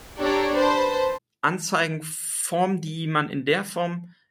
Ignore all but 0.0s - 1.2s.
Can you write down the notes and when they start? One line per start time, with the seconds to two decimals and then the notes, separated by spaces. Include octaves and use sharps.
0.18 D4 G4 A4 C#5 D5 A#5
0.56 B4 C5 A5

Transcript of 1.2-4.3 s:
Anzeigenform, die man in der Form